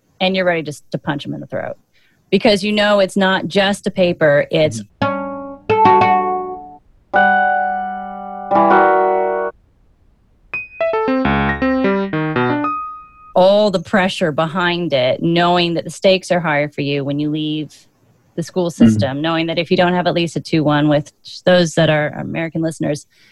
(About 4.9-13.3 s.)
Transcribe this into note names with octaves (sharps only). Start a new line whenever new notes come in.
C#4
A4
F#4
F#4
G3 F#5
E3 G3
F#4 A#4 D5 E5
D#7
E5
A4
C4
C#2
A#6
C4
G3
D#3
B2
D4
D#6